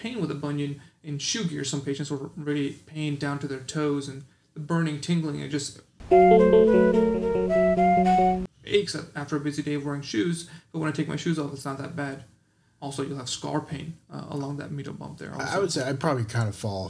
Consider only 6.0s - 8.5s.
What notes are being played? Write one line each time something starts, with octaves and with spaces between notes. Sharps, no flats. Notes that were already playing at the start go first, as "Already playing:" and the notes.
F#3 F5
A3
C5
A3
B4
F#3
A3 A#4
F#3
A#4
F#3
E5
F#3
F#3 F5
F#3
F#5
F#3